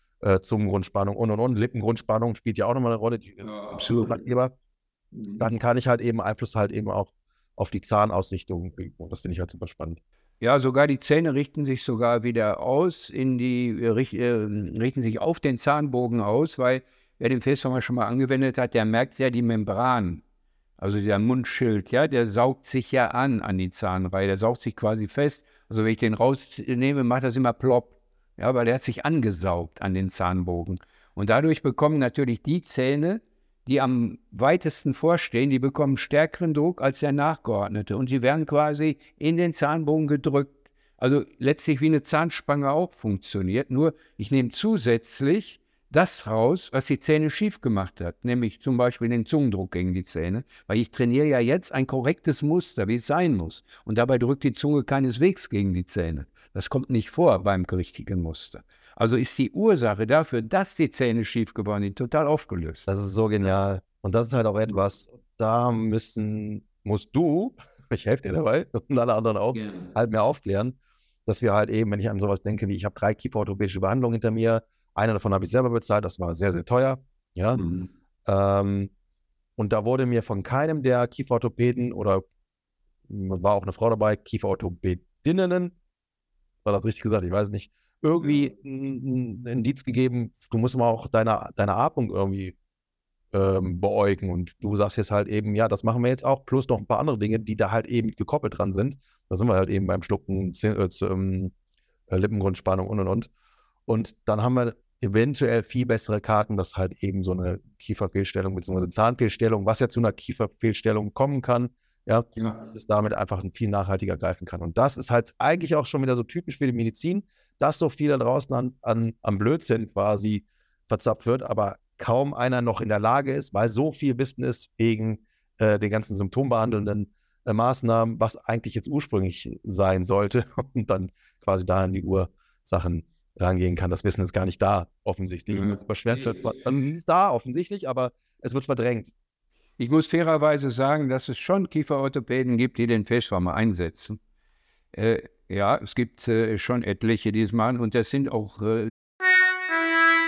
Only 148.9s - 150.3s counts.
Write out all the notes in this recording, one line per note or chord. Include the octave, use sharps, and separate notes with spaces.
F#4
E4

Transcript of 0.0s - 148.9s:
äh, Zungengrundspannung und und und, Lippengrundspannung spielt ja auch nochmal eine Rolle, die ja, absolut dann kann ich halt eben Einfluss halt eben auch auf die Zahnausrichtung üben. das finde ich halt super spannend. Ja, sogar die Zähne richten sich sogar wieder aus, in die, äh, richt, äh, richten sich auf den Zahnbogen aus, weil wer den Faceformer schon mal angewendet hat, der merkt ja die Membran, also der Mundschild, ja, der saugt sich ja an an die Zahnreihe, der saugt sich quasi fest. Also wenn ich den rausnehme, macht das immer plopp, ja, weil der hat sich angesaugt an den Zahnbogen. Und dadurch bekommen natürlich die Zähne, die am weitesten vorstehen, die bekommen stärkeren Druck als der nachgeordnete und die werden quasi in den Zahnbogen gedrückt. Also letztlich wie eine Zahnspange auch funktioniert, nur ich nehme zusätzlich das raus, was die Zähne schief gemacht hat, nämlich zum Beispiel den Zungendruck gegen die Zähne, weil ich trainiere ja jetzt ein korrektes Muster, wie es sein muss. Und dabei drückt die Zunge keineswegs gegen die Zähne. Das kommt nicht vor beim richtigen Muster. Also ist die Ursache dafür, dass die Zähne schief geworden sind, total aufgelöst. Das ist so genial. Und das ist halt auch etwas, da müssen, musst du, ich helfe dir dabei und alle anderen auch, ja. halt mehr aufklären, dass wir halt eben, wenn ich an sowas denke, wie ich habe drei kieferorthopädische Behandlungen hinter mir, eine davon habe ich selber bezahlt, das war sehr, sehr teuer. Ja. Mhm. Ähm, und da wurde mir von keinem der Kieferorthopäden oder war auch eine Frau dabei, Kieferorthopädinnen, war das richtig gesagt, ich weiß nicht, irgendwie ein, Indiz gegeben, du musst mal auch deine, deine Atmung irgendwie ähm, beäugen. Und du sagst jetzt halt eben, ja, das machen wir jetzt auch, plus noch ein paar andere Dinge, die da halt eben gekoppelt dran sind. Da sind wir halt eben beim Schlucken, äh, ähm, äh, Lippengrundspannung und und und. Und dann haben wir eventuell viel bessere Karten, dass halt eben so eine Kieferfehlstellung bzw. Zahnfehlstellung, was ja zu einer Kieferfehlstellung kommen kann, ja, ja. dass es damit einfach viel nachhaltiger greifen kann. Und das ist halt eigentlich auch schon wieder so typisch für die Medizin, dass so viele draußen an, an, am Blödsinn quasi verzapft wird, aber kaum einer noch in der Lage ist, weil so viel Wissen ist wegen äh, den ganzen symptombehandelnden äh, Maßnahmen, was eigentlich jetzt ursprünglich sein sollte und dann quasi da an die Ursachen rangehen kann. Das Wissen ist gar nicht da, offensichtlich. Mhm. Das also es ist da offensichtlich, aber es wird verdrängt. Ich muss fairerweise sagen, dass es schon Kieferorthopäden gibt, die den Faceformer einsetzen. Äh, ja, es gibt äh, schon etliche, die es machen und das sind auch äh,